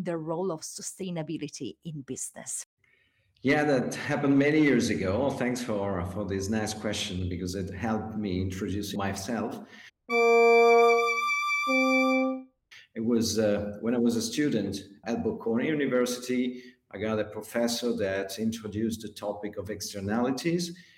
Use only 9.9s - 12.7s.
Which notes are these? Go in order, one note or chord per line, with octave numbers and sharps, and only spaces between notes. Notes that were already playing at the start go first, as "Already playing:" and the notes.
A#3 D6
C4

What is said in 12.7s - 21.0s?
It was uh, when I was a student at Bocconi University. I got a professor that introduced the topic of externalities